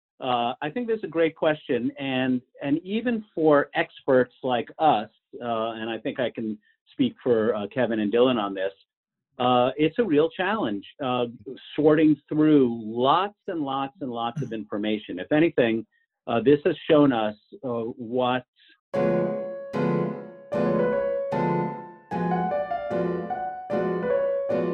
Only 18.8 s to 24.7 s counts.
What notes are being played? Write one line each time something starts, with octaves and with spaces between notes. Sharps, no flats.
D2 D3 F3 G#3 B3 C#5
D2 D3 F3 G#3 B3
D2 D3 F3 G#3 B3 D5
C#5
B4
C#5
D2 D3 F3 G#3 B3 A5
F2 F3 G#3 B3 F#4 G#5
F#5
D5
F5
F2 F3 G#3 B3 F#4 D5
F#5
F2 F3 G#3 B3 F#4 D5
B4
C#5
F3 G#3 B3 F#4 D5